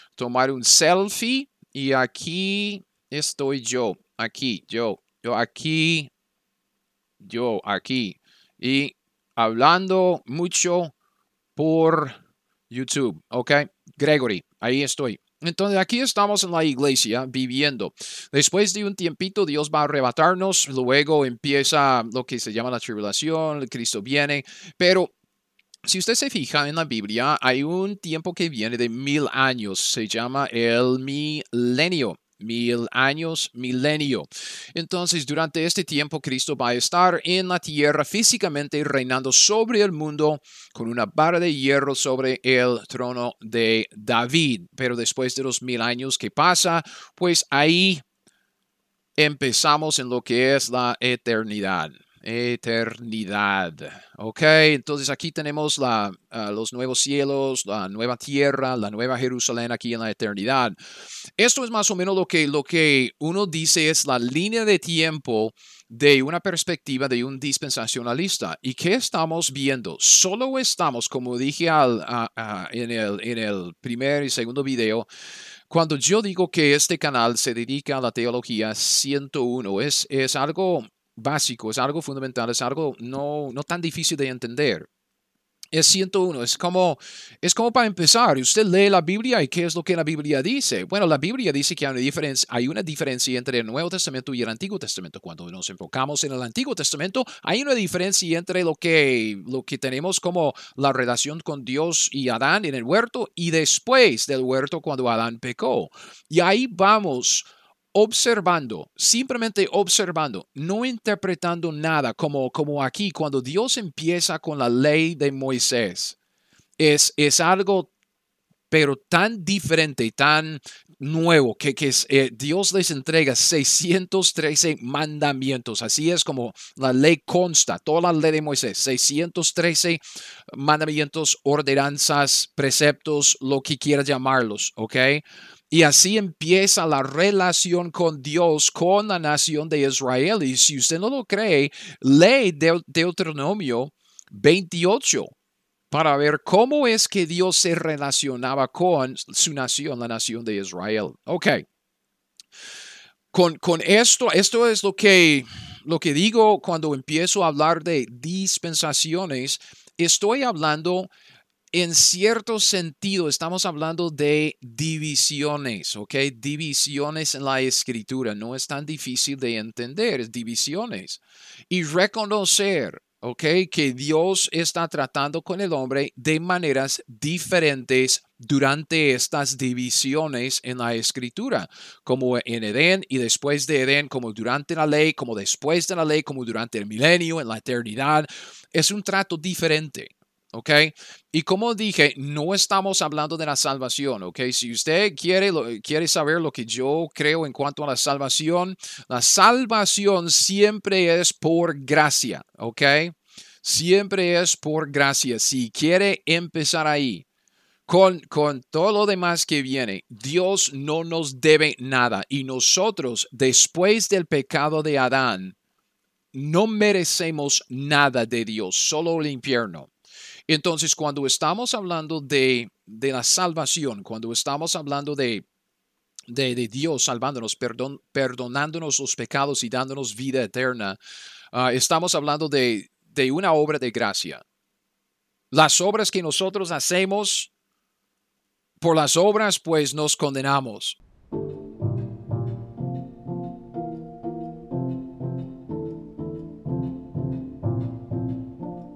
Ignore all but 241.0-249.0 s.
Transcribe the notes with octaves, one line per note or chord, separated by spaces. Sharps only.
G2 D3 A3 D4 G4
C2 A#2 G3
C2 A#2 G3
C3 F3 A#3
C3 F3 A#3
E3 A#3 F4 A#4 F5
E3 A#3 F4 A#4 F5
C3 F3 C4
C3 F3 C4
E2 D3 A3 E4 A4
E2 D3 A3 E4 A4
D2 C3 F3 C4
D2 C3 F3 C4
C2 A#2 F3 C4
C2 A#2 F3 C4
F3 A#3 D4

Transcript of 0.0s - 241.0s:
tomar un selfie y aquí estoy yo, aquí, yo, yo aquí, yo aquí. Y hablando mucho por YouTube, ¿ok? Gregory, ahí estoy. Entonces aquí estamos en la iglesia viviendo. Después de un tiempito Dios va a arrebatarnos, luego empieza lo que se llama la tribulación, Cristo viene, pero si usted se fija en la Biblia, hay un tiempo que viene de mil años, se llama el milenio mil años, milenio. Entonces, durante este tiempo, Cristo va a estar en la tierra físicamente reinando sobre el mundo con una vara de hierro sobre el trono de David. Pero después de los mil años que pasa, pues ahí empezamos en lo que es la eternidad eternidad. Ok, entonces aquí tenemos la, ah, los nuevos cielos, la nueva tierra, la nueva Jerusalén aquí en la eternidad. Esto es más o menos lo que, lo que uno dice es la línea de tiempo de una perspectiva de un dispensacionalista. ¿Y qué estamos viendo? Solo estamos, como dije al, en, el, en el primer y segundo video, cuando yo digo que este canal se dedica a la teología 101, es, es algo básico, es algo fundamental, es algo no, no tan difícil de entender. Es 101, es como, es como para empezar, usted lee la Biblia y ¿qué es lo que la Biblia dice? Bueno, la Biblia dice que hay una diferencia, hay una diferencia entre el Nuevo Testamento y el Antiguo Testamento. Cuando nos enfocamos en el Antiguo Testamento, hay una diferencia entre lo que, lo que tenemos como la relación con Dios y Adán en el huerto y después del huerto cuando Adán pecó. Y ahí vamos observando, simplemente observando, no interpretando nada, como, como aquí, cuando Dios empieza con la ley de Moisés, es, es algo pero tan diferente, tan nuevo, que, que eh, Dios les entrega 613 mandamientos. Así es como la ley consta, toda la ley de Moisés, 613 mandamientos, ordenanzas, preceptos, lo que quiera llamarlos, ¿ok? Y así empieza la relación con Dios, con la nación de Israel. Y si usted no lo cree, lee Deuteronomio 28 para ver cómo es que Dios se relacionaba con su nación, la nación de Israel. Ok. Con, con esto, esto es lo que, lo que digo cuando empiezo a hablar de dispensaciones. Estoy hablando en cierto sentido estamos hablando de divisiones, ¿ok? Divisiones en la escritura. No es tan difícil de entender, divisiones. Y reconocer, ¿ok? Que Dios está tratando con el hombre de maneras diferentes durante estas divisiones en la escritura, como en Edén y después de Edén, como durante la ley, como después de la ley, como durante el milenio, en la eternidad. Es un trato diferente. ¿Ok? Y como dije, no estamos hablando de la salvación, ¿ok? Si usted quiere, quiere saber lo que yo creo en cuanto a la salvación, la salvación siempre es por gracia, ¿ok? Siempre es por gracia. Si quiere empezar ahí, con, con, todo lo demás que viene, Dios no nos debe nada y nosotros, después del pecado de Adán, no merecemos nada de Dios, solo el infierno. Entonces, cuando estamos hablando de, la salvación, cuando estamos hablando de, de, Dios salvándonos, perdón, perdonándonos los pecados y dándonos vida eterna, ah, estamos hablando de, de una obra de gracia. Las obras que nosotros hacemos, por las obras, pues nos condenamos.